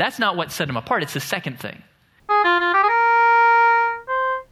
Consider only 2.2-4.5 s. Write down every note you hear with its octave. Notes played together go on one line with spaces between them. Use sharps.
G#4
F4
F4
G4
G#4
A#4
C5